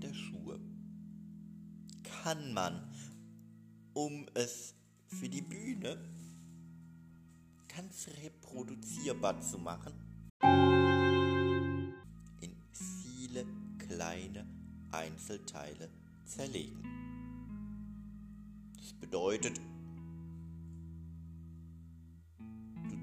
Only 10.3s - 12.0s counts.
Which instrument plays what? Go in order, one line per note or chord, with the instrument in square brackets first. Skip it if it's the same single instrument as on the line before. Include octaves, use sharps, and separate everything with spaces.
[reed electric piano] F#2 C#3 C#4 [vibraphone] F4 F#4 [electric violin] C5 [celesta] G5 G#5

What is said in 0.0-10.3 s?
der Schuhe kann man, um es für die Bühne ganz reproduzierbar zu machen,